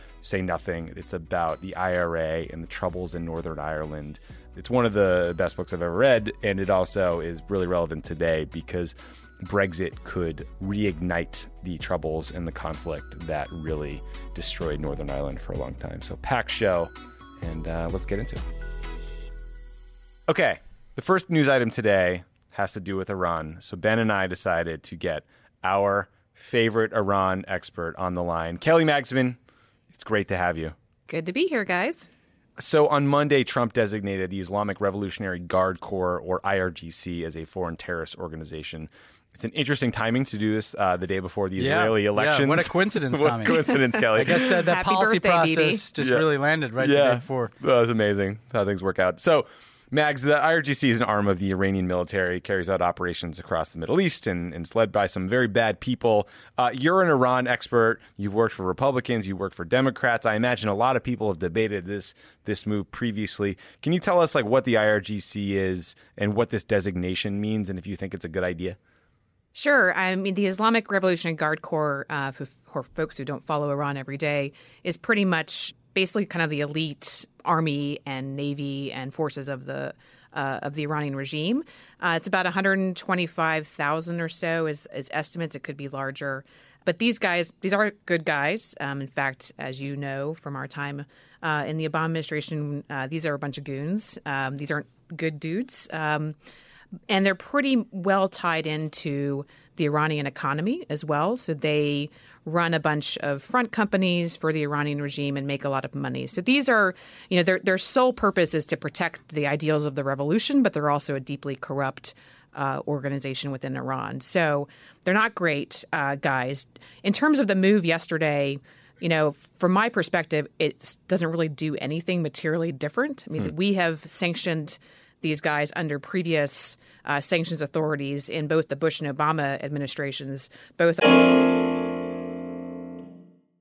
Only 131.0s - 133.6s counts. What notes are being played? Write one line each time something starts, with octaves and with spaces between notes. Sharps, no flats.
F2 A3 C4 D4 A#4 G#5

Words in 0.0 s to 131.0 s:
Say Nothing. It's about the IRA and the troubles in Northern Ireland. It's one of the best books I've ever read, and it also is really relevant today because Brexit could reignite the troubles and the conflict that really destroyed Northern Ireland for a long time. So, pack show, and uh, let's get into it. Okay, the first news item today has to do with Iran. So, Ben and I decided to get our favorite Iran expert on the line, Kelly Magsamen. It's great to have you. Good to be here, guys. So on Monday, Trump designated the Islamic Revolutionary Guard Corps, or IRGC, as a foreign terrorist organization. It's an interesting timing to do this uh, the day before the Yeah, Israeli yeah, elections. what a coincidence, what Tommy. coincidence, Kelly. I guess that, that Happy policy birthday, process Bibi. just Yeah. really landed right the day before. That was amazing how things work out. So, Mags, the IRGC is an arm of the Iranian military, carries out operations across the Middle East, and, and it's led by some very bad people. Uh, you're an Iran expert. You've worked for Republicans. You've worked for Democrats. I imagine a lot of people have debated this this move previously. Can you tell us like what the IRGC is and what this designation means, and if you think it's a good idea? Sure. I mean, the Islamic Revolutionary Guard Corps, uh, for, for folks who don't follow Iran every day, is pretty much basically kind of the elite army and navy and forces of the uh, of the Iranian regime. Uh, it's about 125,000 or so is, is estimates. It could be larger. But these guys, these are good guys. Um, in fact, as you know from our time uh, in the Obama administration, uh, these are a bunch of goons. Um, these aren't good dudes. Um, and they're pretty well tied into the Iranian economy as well. So they run a bunch of front companies for the Iranian regime and make a lot of money. So these are, you know, their their sole purpose is to protect the ideals of the revolution, but they're also a deeply corrupt uh, organization within Iran. So they're not great uh, guys. In terms of the move yesterday, you know, from my perspective, it doesn't really do anything materially different. I mean, we have sanctioned these guys under previous uh, sanctions authorities in both the Bush and Obama administrations, both